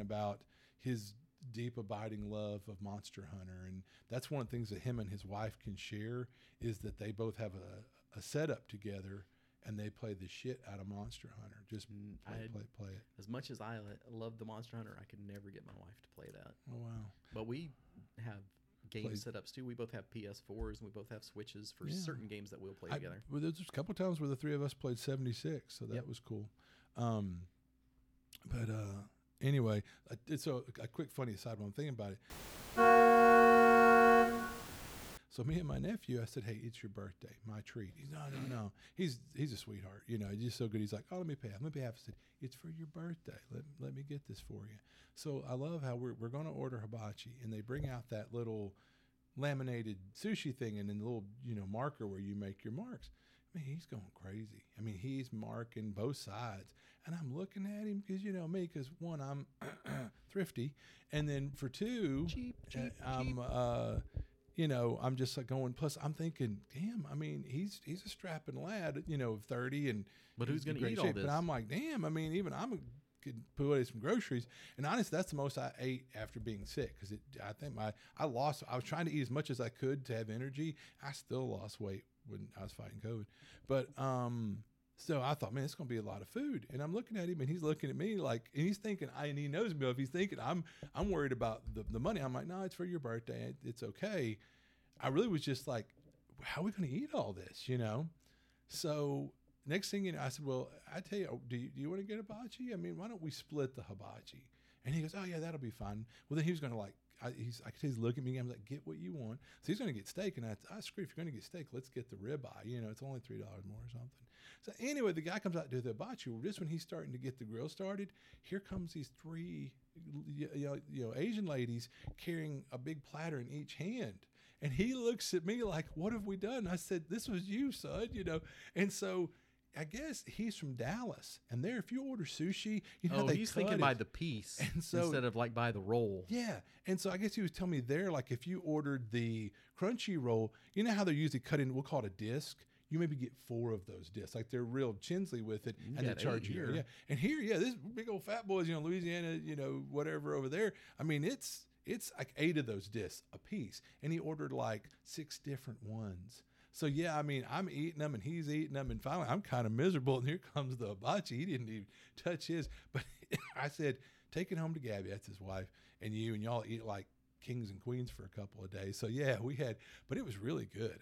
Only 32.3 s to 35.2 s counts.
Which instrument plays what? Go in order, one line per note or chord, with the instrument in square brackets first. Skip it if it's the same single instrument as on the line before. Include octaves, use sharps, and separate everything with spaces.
[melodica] A#3 F#4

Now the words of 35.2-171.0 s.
So me and my nephew, I said, "Hey, it's your birthday, my treat." He's no, no, no. He's he's a sweetheart, you know. He's just so good. He's like, "Oh, let me pay half. Let me pay half." I said, "It's for your birthday. Let let me get this for you." So I love how we're we're going to order hibachi, and they bring out that little laminated sushi thing and then the little you know marker where you make your marks. I mean, he's going crazy. I mean, he's marking both sides, and I'm looking at him because you know me. Because one, I'm thrifty, and then for two, Cheap, cheap, uh, I'm uh, you know I'm just like going. Plus, I'm thinking, damn. I mean, he's he's a strapping lad, you know, of thirty, and But who's gonna great eat all this? But I'm like, damn. I mean, even I'm could put away some groceries. And honestly, that's the most I ate after being sick because. I think my I lost. I was trying to eat as much as I could to have energy. I still lost weight when I was fighting COVID, but um. So I thought, man, it's going to be a lot of food, and I'm looking at him, and he's looking at me like, and he's thinking, I, and he knows me. If he's thinking, I'm, I'm worried about the, the money. I'm like, no, it's for your birthday. It's okay. I really was just like, how are we going to eat all this, you know? So next thing you know, I said, "Well, I tell you, oh, do you, do you want to get a hibachi? I mean, why don't we split the hibachi?" And he goes, "Oh yeah, that'll be fine." Well, then he was going to like, I, he's, I could he's looking at me. I'm like, "Get what you want." So he's going to get steak, and I, I screw. If you're going to get steak, let's get the ribeye. You know, it's only three dollars more or something. So anyway, the guy comes out to do the hibachi. Just when he's starting to get the grill started, here comes these three, you know, you know, Asian ladies carrying a big platter in each hand. And he looks at me like, "What have we done?" I said, "This was you, son." You know, and so I guess he's from Dallas, and there, if you order sushi, you know Oh, they he's thinking it. by the piece And so- instead of like by the roll. Yeah, and so I guess he was telling me there, like if you ordered the crunchy roll, you know how they're usually cut in, we'll call it a disc. You maybe get four of those discs, like they're real Chinsley with it, and they charge you. here. Yeah, and here, yeah, this big old fat boys, you know, Louisiana, you know, whatever over there. I mean, it's it's like eight of those discs a piece, and he ordered like six different ones. So yeah, I mean, I'm eating them and he's eating them, and finally I'm kind of miserable. And here comes the hibachi. He didn't even touch his, but I said, take it home to Gabby. That's his wife, and you, and y'all eat like kings and queens for a couple of days. So yeah, we had, but it was really good.